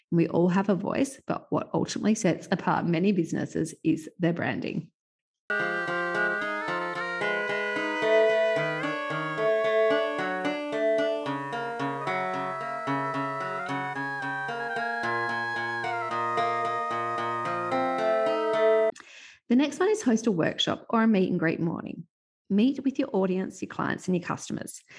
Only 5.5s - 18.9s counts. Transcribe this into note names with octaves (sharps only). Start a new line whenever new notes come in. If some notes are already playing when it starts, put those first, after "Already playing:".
Already playing: G#3 G4
F3
F3
G#3
G4
D#4 G#4
A4
F3
A4
F3 A4
A#4
G#3 B4
G#3
D#4
A3
A3
D#3
D4 C#5
D#3
A3
A3
D4
F#3
D4
A3
D4
C#3
A#3
C#3
D#5
F#3 E5
C#3
A#3
C#3
C#3
F#3
F5
C#3 F#5
C#3 G#5
C#3 G5
A#3
G#5
G5
A#3 G#5
A#2
A#2
A#2
A#3 F#5
F5
E5
A#2 D#5
A#3
A#3
A#2
A#2
F3
C4 E5
A3
D#4
A3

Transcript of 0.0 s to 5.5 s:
We all have a voice, but what ultimately sets apart many businesses is their branding.